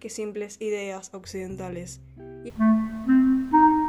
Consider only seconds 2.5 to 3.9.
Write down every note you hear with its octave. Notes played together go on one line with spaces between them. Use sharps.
A3
C4
D#4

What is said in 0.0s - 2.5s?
que simples ideas occidentales. Y